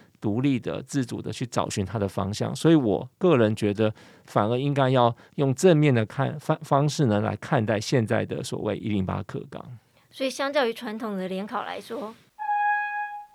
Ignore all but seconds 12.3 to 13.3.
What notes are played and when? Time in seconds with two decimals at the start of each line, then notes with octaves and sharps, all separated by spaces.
12.40 G#5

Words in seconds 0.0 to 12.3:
独立的、自主的去找寻他的方向，所以我个人觉得，反而应该要用正面的看方方式呢来看待现在的所谓一零八课纲。所以，相较于传统的联考来说，